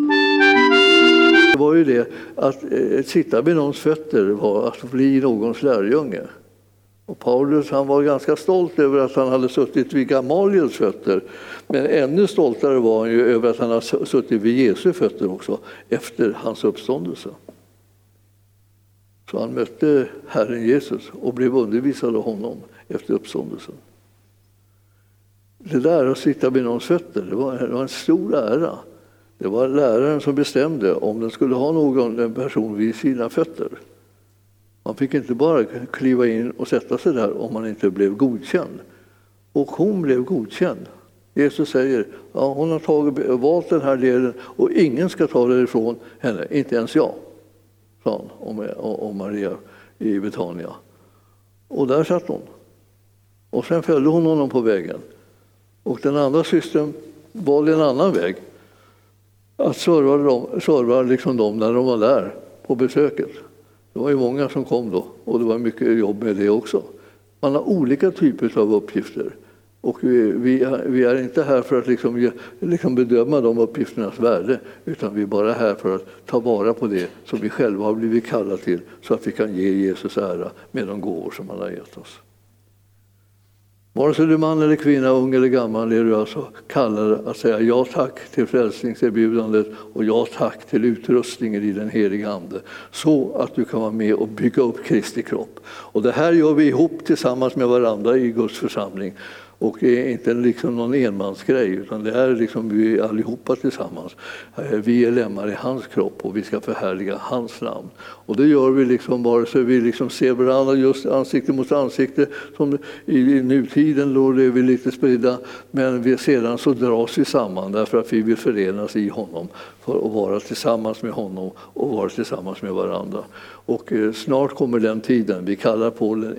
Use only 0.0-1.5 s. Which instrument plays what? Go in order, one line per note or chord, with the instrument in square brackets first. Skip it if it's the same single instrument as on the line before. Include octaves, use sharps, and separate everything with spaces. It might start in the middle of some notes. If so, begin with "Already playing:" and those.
Already playing: [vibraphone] D4
[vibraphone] G4 [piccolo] A5
[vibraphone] D4
[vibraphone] G4 [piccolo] G5
[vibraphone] B3 [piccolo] B5
[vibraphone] G4 [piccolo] F5
[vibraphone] E4
B3
E4
[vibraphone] F4 [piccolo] G5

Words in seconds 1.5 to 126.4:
var ju det att att sitta vid någons fötter var att bli någons lärjunge. Och Paulus han var ganska stolt över att han hade suttit vid Gamaliels fötter. Men ännu stoltare var han ju över att han hade suttit vid Jesu fötter också efter hans uppståndelse. Så han mötte Herren Jesus och blev undervisad av honom efter uppståndelsen. Det där att sitta vid någons fötter, det var, det var en stor ära. Det var läraren som bestämde om den skulle ha någon en person vid sina fötter. Man fick inte bara kliva in och sätta sig där om man inte blev godkänd. Och hon blev godkänd. Jesus säger ja, hon har tagit, valt den här delen och ingen ska ta det ifrån henne, inte ens jag sa han om, om Maria i Betania. Och där satt hon. Och sen följde hon honom på vägen. Och den andra systern valde en annan väg. Att serva dem, serva liksom dem när de var där på besöket. Det var ju många som kom då och det var mycket jobb med det också. Man har olika typer av uppgifter. Och vi, vi, vi, är inte här för att liksom, liksom bedöma de uppgifternas värde utan vi är bara här för att ta vara på det som vi själva har blivit kallade till så att vi kan ge Jesus ära med de gåvor som han har gett oss. Vare sig du är man eller kvinna, ung eller gammal, är du alltså kallad att säga ja tack till frälsningserbjudandet och ja tack till utrustningen i den heliga Ande. Så att du kan vara med och bygga upp Kristi kropp. Och det här gör vi ihop tillsammans med varandra i Guds församling. Och det är inte liksom någon enmansgrej utan det är liksom vi allihopa tillsammans. Eh, vi är lemmar i hans kropp och vi ska förhärliga hans namn. Och det gör vi liksom vare sig vi liksom ser varandra just ansikte mot ansikte som i nutiden då är vi lite spridda men vi, sedan så dras vi samman därför att vi vill förenas i honom för att vara tillsammans med honom och vara tillsammans med varandra. Och eh, snart kommer den tiden, vi kallar på den